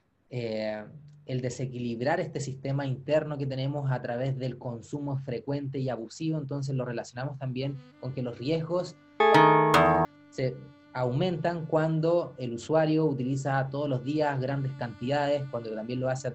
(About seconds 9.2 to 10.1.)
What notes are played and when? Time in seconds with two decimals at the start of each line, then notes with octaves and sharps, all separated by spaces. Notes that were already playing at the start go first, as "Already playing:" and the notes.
Already playing: A3 G#4
9.34 D#3
9.74 E2